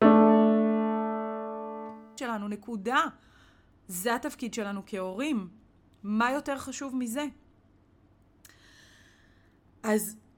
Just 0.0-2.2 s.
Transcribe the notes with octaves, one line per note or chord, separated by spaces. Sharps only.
A3 D4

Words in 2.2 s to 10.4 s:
שלנו, נקודה. זה התפקיד שלנו כהורים. מה יותר חשוב מזה? אז